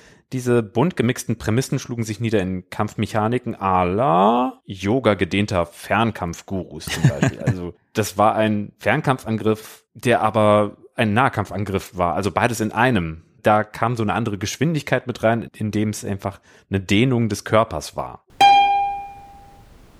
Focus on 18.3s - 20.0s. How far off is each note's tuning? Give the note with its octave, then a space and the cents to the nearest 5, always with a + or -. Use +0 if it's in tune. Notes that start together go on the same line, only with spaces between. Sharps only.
G5 +40